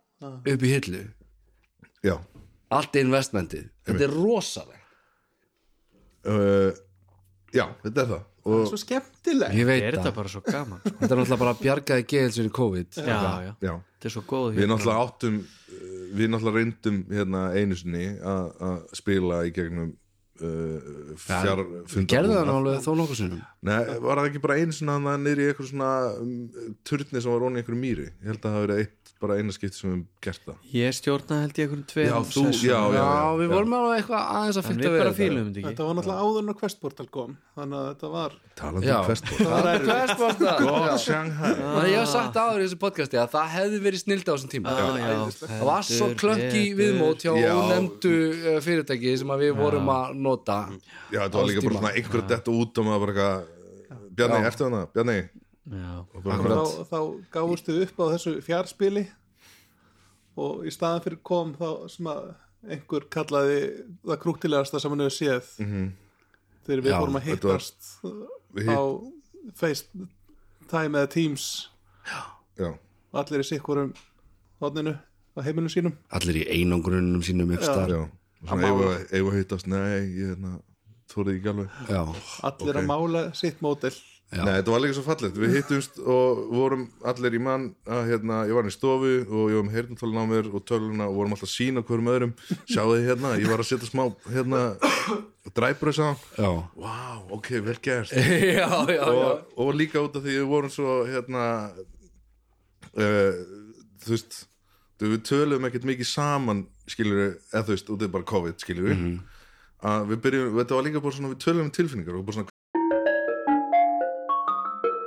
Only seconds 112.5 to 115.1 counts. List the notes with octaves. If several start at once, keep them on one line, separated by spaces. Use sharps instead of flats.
E4
C#5
D5
A#4
D4
F5
C5
C#6
D#6
E6
A#4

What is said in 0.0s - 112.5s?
upp í hillu. Já. Allt investmentið, þetta er rosaleg uh, já þetta er það. Og Svo skemmtileg ég veit er það, þetta bara svo gaman? Sko. þetta er náttúrulega bara bjargaði geðilsinn í COVID. Já, já, já. Þetta er svo góð við náttúrulega áttum uh, við náttúrulega reyndum hérna einu sinni að að spila í gegnum uh, fjár gerðu það nálega þó nokkuð sinnum Nei, var það ekki bara einu svona að niður í eitthvað svona um, turni sem var onni í einhverju mýri? Ég held að það hafi verið eitt, bara eina skipt sem við höfum gert það. Ég stjórnaði held ég einhverjum tveim Já, þú- já, já, já, við já. vorum alveg eitthvað aðeins að fylgta við við bara þetta. þetta var náttúrulega áður en að Questportal kom Þannig að þetta var talandi um Það er Questportal. God Já. Shanghai. Ég hef sagt áður í þessu podcasti að það hefði verið snild á þessum tíma. Já, já, það var svo betur. viðmót hjá Já. nefndu uh, fyrirtæki sem að við vorum að nota Já, þetta var líka bara svona einhver detta út og maður bara Bjarni, Já. ertu hana? Bjarni? Þá, þá gáfustu upp á þessu fjárspili og í staðan fyrir kom þá sem að einhver kallaði það krúttilegasta sem hann hefur séð. Þegar við Já, fórum að var- hittast við á FaceTime eða Teams. Já, og allir í sikkurum hodninu á heimilinu sínum. Allir í einangrunum sínum eiga að hittast, nei, ég hérna Þórið ekki alveg. Já, allir Ok. að mála sitt mótel Já. Nei, þetta var líka svo fallegt, við hittumst og vorum allir í mann að hérna, ég var í stofu og ég var með heyrnatólun á mér og töluna og vorum alltaf að sína hverjum öðrum. Sjáðu þið hérna, ég var að setja smá hérna, dræbröðs á Vá, ok, vel gert. Já, já, já. og, og líka út af því við vorum svo hérna uh, þú veist þú, við töluðum ekkert mikið saman skilur eða þú veist, út af bara COVID skilur að við byrjum, þetta var líka bara svona við töluðum um tilfinningar og bara svona